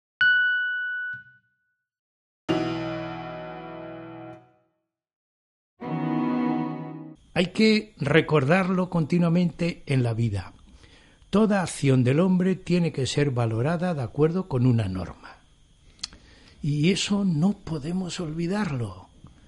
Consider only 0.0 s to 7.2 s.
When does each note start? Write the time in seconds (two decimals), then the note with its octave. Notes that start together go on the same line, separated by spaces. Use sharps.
0.21 F#6
2.49 B1 E3 E4 F#4 F7
5.80 D#3 E3 B3 C#4 F#4